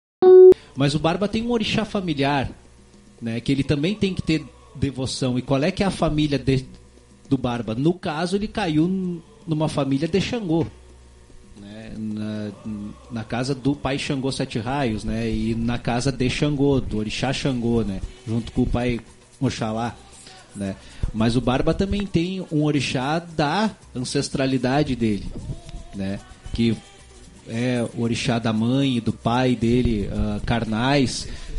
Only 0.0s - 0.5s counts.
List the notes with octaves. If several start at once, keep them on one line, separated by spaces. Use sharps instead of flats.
F#4